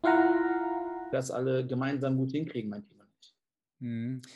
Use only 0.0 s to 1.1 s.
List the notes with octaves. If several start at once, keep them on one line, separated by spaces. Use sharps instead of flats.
E4 F4 F5 F#5 A#5